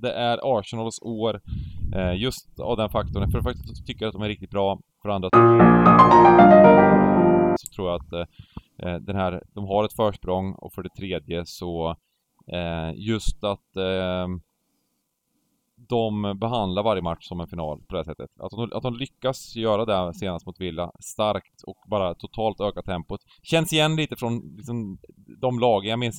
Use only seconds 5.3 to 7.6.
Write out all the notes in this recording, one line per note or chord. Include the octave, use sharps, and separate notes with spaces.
A#2 D#6
A#1
A#1 D#6
C6
F3 A#5
G5
G2 F5
D#5
G1 A#4
G4
G1
F3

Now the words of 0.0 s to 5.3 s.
det är Arsenals år. Eh, just av den faktorn. För det första tycker jag att de är riktigt bra. För det andra